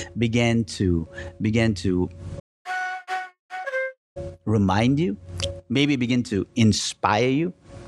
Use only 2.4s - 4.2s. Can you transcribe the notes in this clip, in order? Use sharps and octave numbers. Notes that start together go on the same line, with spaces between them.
F#5
F#5
F#5
C#5
C5